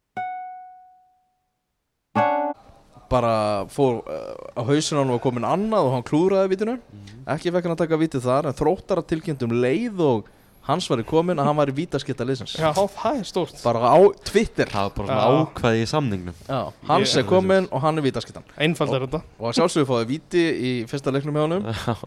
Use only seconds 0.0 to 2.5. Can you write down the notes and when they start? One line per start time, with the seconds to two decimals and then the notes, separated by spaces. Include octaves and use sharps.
0.17 F#5
2.15 C#4 D4 C#5 F#5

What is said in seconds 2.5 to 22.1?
bara fór uh, á hausinu hann og komin annað og hann klúðraði vítinu ekki fekk hann að taka vítið þar en þróttara tilkynntum leið og hans var í komin að hann var í vítaskipta liðsins. Já, það er stórt. Bara á Twitter. Það var bara svona ákvæði í samningnum. Já, hans Ég- er komin og hann er vítaskiptan. Einfald er þetta. og að sjálfsögur fáið víti í fyrsta leiknum hjá honum.